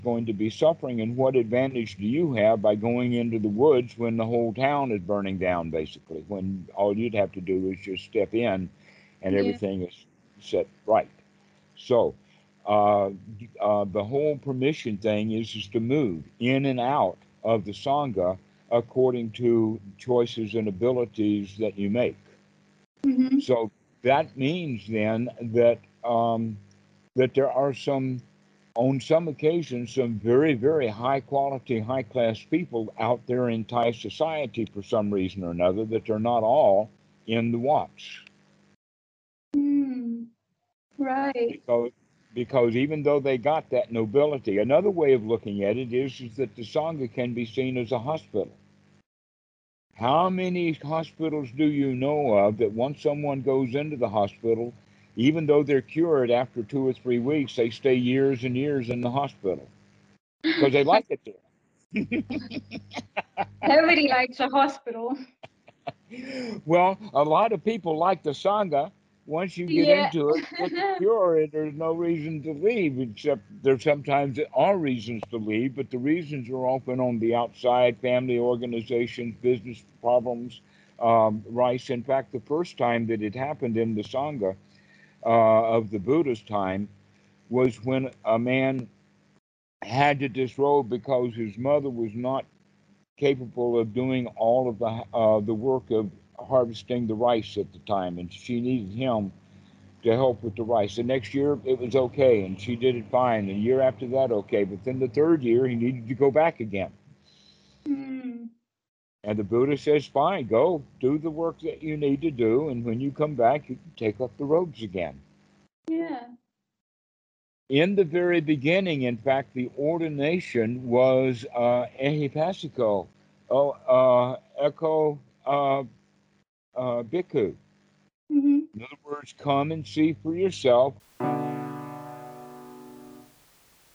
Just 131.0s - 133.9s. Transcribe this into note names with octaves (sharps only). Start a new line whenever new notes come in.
B2 D3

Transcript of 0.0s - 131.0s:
going to be suffering. And what advantage do you have by going into the woods when the whole town is burning down, basically? When all you'd have to do is just step in and Yeah. everything is set right. So, uh, uh, the whole permission thing is just to move in and out of the Sangha according to choices and abilities that you make. hmm So that means then that um, that there are some, on some occasions, some very very high quality, high class people out there in Thai society for some reason or another that they're not all in the watch. Mm. Right. because because even though they got that nobility, another way of looking at it is, is that the Sangha can be seen as a hospital. How many hospitals do you know of that once someone goes into the hospital, even though they're cured after two or three weeks, they stay years and years in the hospital because they like it there? Nobody likes a hospital. well, a lot of people like the Sangha. Once you get Yeah. into it, get the cure, there's no reason to leave, except there sometimes are reasons to leave, but the reasons are often on the outside family organizations, business problems, um, rice. In fact, the first time that it happened in the Sangha uh, of the Buddha's time was when a man had to disrobe because his mother was not capable of doing all of the uh, the work of harvesting the rice at the time, and she needed him to help with the rice. The next year it was okay, and she did it fine. The year after that, okay, but then the third year he needed to go back again. Mm. And the Buddha says, fine, go do the work that you need to do, and when you come back, you can take up the robes again. Yeah. In the very beginning, in fact, the ordination was uh, ehipasiko, oh, uh, echo uh, uh, bhikkhu. hmm In other words, come and see for yourself,